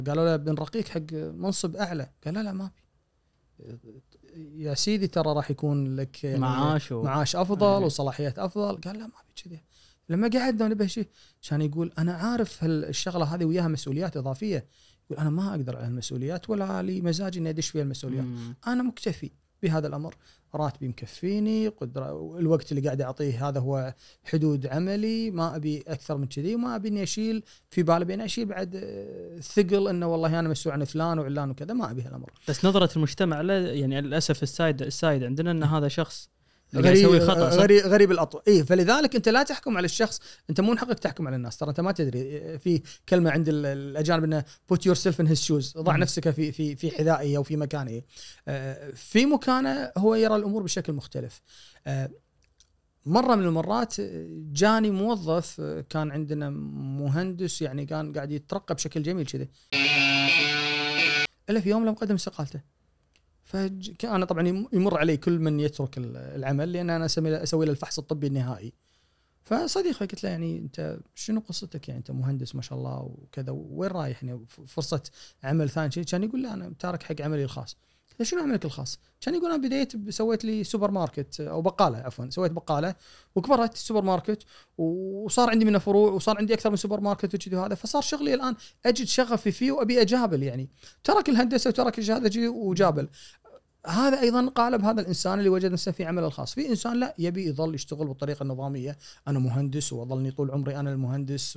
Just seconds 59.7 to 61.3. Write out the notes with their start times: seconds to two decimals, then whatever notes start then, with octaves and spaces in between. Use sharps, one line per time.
59.73 C#3
59.84 D3
59.96 C#3
60.28 E3
60.39 D3
60.98 E3
61.05 D3